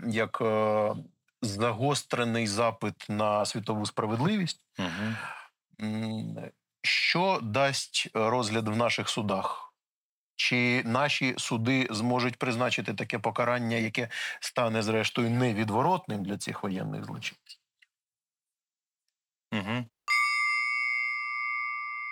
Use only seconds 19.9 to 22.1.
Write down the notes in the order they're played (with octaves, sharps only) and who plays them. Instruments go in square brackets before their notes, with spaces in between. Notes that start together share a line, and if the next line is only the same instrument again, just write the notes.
[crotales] D6 C7 C#7